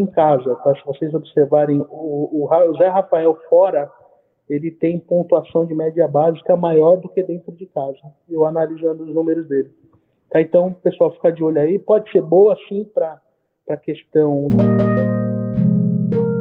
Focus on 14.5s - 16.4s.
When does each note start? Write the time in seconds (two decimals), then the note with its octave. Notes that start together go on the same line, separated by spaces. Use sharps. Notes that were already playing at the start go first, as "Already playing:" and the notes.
Already playing: A#2 G3 A#3
14.59 D#5
14.79 D#5
14.97 C5
15.54 C3 F3 G#3
16.12 A#4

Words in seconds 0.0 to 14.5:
em casa, tá? Se vocês observarem, o, o, o Zé Rafael fora ele tem pontuação de média básica maior do que dentro de casa. Eu analisando os números dele. Tá, então, pessoal, fica de olho aí. Pode ser boa, sim, para questão